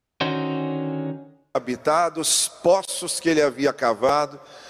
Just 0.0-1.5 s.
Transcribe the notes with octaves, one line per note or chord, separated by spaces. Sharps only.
D3 D#3 C#4 D#4 F#4 C5